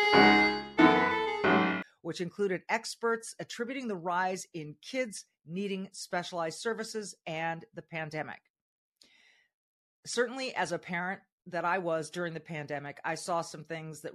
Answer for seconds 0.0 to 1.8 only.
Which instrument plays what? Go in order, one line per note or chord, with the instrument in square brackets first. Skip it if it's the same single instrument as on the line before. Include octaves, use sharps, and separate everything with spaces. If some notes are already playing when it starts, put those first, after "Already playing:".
Already playing: [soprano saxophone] G#4
[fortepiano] C#2 C#3 G#3 D#4 F#4
[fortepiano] F#2 E3 B3 E4 [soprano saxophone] A4
[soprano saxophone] B4
A4
G#4
[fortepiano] A1 G#2 F#3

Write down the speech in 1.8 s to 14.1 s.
which included experts attributing the rise in kids needing specialized services and the pandemic. Certainly, as a parent that I was during the pandemic, I saw some things that